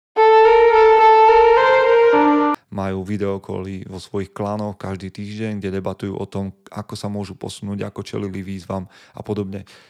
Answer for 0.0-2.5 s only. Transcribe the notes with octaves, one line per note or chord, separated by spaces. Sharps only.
A4
A#4
A4
A4
A#4
C5
A#4
D4